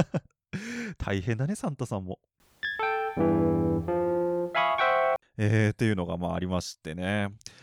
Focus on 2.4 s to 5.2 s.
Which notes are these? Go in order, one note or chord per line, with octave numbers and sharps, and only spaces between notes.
G#6 A6
A4 G5
E2 G2 E3
F3
E5 F5 G#5 B5 C#6 D#6
C5 E5 F#5 G5 C#6